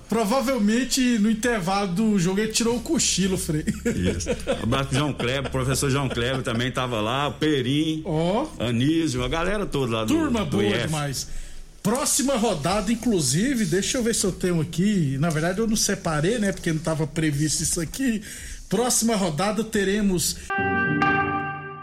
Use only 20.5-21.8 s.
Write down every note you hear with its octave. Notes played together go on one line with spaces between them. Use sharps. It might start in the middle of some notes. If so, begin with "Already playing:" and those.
Already playing: G4
F#2
A#3
D3
D4 G4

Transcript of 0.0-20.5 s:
Provavelmente no intervalo do jogo ele tirou o cochilo, Frei. Isso. Abraço pro João Kleber, o professor João Kleber também tava lá, o Perim, ó, oh. Anísio, a galera toda lá Turma do, do boa IF. demais. Próxima rodada, inclusive, deixa eu ver se eu tenho aqui. Na verdade, eu não separei, né? Porque não estava previsto isso aqui. Próxima rodada teremos